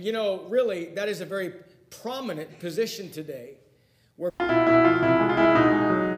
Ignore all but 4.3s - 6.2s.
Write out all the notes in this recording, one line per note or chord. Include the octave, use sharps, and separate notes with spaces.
F4
B2 E4
B2 E4
F3 F4
C3 E4
G#3
F4
G#3 E4
B2 D#4
G#3
F#3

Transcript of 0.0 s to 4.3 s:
you know, really, that is a very prominent position today where